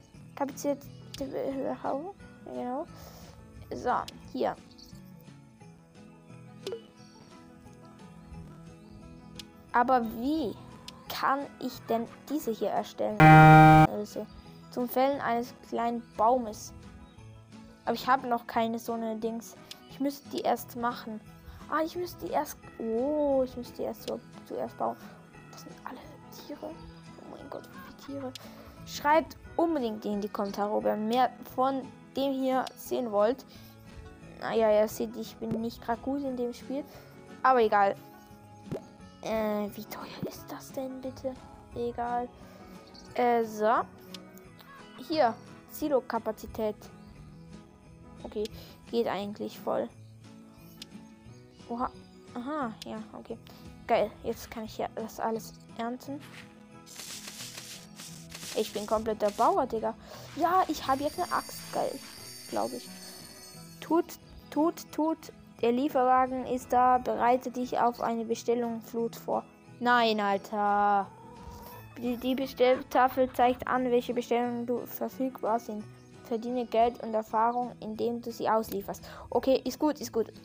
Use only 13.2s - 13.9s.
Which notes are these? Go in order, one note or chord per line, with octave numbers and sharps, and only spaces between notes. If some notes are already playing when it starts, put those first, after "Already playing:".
Already playing: D#3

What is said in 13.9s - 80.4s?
oder so? Zum Fällen eines kleinen Baumes. Aber ich habe noch keine so eine Dings. Ich müsste die erst machen. Ah, ich müsste die erst. Oh, ich müsste die erst so, zuerst bauen. Das sind alle Tiere. Oh mein Gott, wie viele Tiere. Schreibt unbedingt in die Kommentare, ob ihr mehr von dem hier sehen wollt. Naja, ihr seht, ich bin nicht gerade gut in dem Spiel. Aber egal. Äh, wie teuer ist das denn bitte? Egal. Äh, so. Hier. Silo-Kapazität. Okay, geht eigentlich voll. Oha. Aha, ja, okay. Geil, jetzt kann ich ja das alles ernten. Ich bin komplett der Bauer, Digga. Ja, ich habe jetzt eine Axt. Geil, glaube ich. Tut, tut, tut. Der Lieferwagen ist da. Bereite dich auf eine Bestellung Flut vor. Nein, Alter. Die, die Bestelltafel zeigt an, welche Bestellungen du verfügbar sind. Verdiene Geld und Erfahrung, indem du sie auslieferst. Okay, ist gut, ist gut.